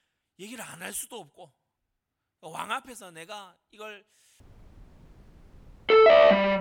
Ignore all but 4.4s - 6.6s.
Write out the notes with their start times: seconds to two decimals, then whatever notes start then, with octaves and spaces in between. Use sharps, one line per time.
5.90 A4
6.06 D5 E5
6.31 G3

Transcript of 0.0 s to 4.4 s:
얘기를 안 할 수도 없고 왕 앞에서 내가 이걸